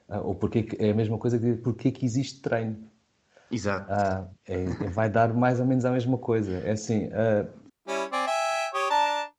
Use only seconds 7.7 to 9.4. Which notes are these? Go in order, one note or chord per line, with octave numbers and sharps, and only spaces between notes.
G3 C#4 E4
C4 D5 G#5
E5 G5 G#5
G4 C#5 D#6
D4 A5 A#5